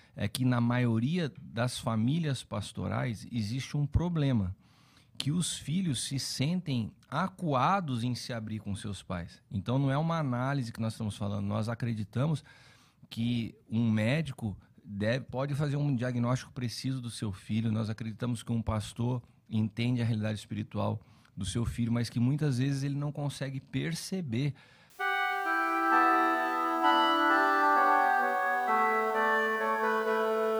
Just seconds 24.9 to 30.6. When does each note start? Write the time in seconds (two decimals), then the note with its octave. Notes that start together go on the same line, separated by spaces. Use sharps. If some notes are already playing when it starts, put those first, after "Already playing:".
24.99 G4 F#5
25.45 E4 G5
25.92 B3 A5
26.37 E4
26.83 D4 B5
27.30 G4 A5
27.76 B3 C#5
28.22 B3 C#5
28.67 A3 E5
29.14 A3 D5
29.60 A3 C#5
29.83 B4
30.06 A3 B4